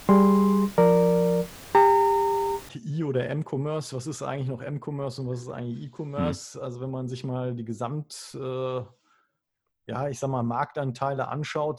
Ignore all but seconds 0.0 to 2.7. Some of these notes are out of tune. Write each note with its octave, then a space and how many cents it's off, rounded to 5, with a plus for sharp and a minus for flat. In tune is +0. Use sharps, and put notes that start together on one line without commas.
G3 +0 G#4 +0 C6 +0
F3 +0 A#4 -10 D5 +0
G4 +25 A#5 -30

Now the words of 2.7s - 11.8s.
E- oder M-Commerce. Was ist eigentlich noch M-Commerce und was ist eigentlich E-Commerce? Hm. Also wenn man sich mal die Gesamt, äh, ja, ich sag mal, Marktanteile anschaut,